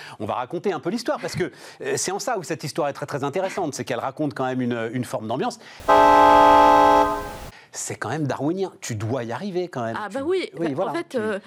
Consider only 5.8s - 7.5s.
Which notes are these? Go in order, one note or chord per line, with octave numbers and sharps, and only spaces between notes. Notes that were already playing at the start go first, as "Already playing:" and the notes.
D4 G#4 C5 E5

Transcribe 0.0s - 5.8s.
on va raconter un peu l'histoire parce que euh, c'est en ça où cette histoire est très très intéressante, c'est qu'elle raconte quand même une, une forme d'ambiance.